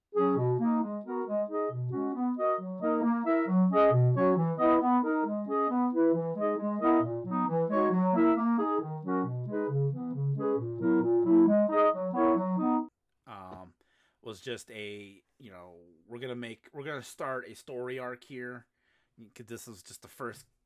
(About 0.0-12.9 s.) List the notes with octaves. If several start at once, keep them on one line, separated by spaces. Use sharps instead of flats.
F#3 C#4 G#4
B2
A#3 D#4
G#3
B3 F#4 A#4
G#3
D#4 G#4 D#5
B2
G#3 C#4 F#4
B3
F#4 A#4 D#5
F#3
A#3 D#4 A#4 D#5
A#3
E4 A#4 E5
F#3
C#4 G#4 D#5
B2
F#3 C#4 F#4 C#5
E3
B3 E4 B4 D#5
B3
D#4 A#4
G#3
C#4 G#4 D#5
B3
E4 B4
E3
G#3 D#4 G#4 D#5
G#3
B3 E4 A#4 D#5
A#2
F#3 B3 D#4
E3
G#3 D#4 F#4 C#5
F#3
A#3 E4 A#4 E5
A#3
D#4 G#4
D#3
F#3 C#4 F#4 A#4
B2
G#3 D#4 G#4 B4
C#3
E3 B3
C#3
G#3 C#4 G#4 B4
A#2
F#3 B3 E4 A#4
A#2
F#3 A#3 E4
G#3
D#4 G#4 D#5
F#3
B3 E4 A#4 C#5
F#3
B3 D#4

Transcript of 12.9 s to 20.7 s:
Um, was just a you know we're gonna make we're gonna start a story arc here because this is just the first